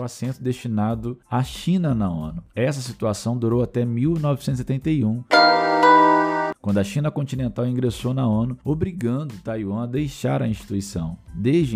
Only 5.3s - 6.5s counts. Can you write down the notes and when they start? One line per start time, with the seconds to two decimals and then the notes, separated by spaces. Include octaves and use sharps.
5.31 D#3 E3 B3 D#4 G4 F5
5.83 B4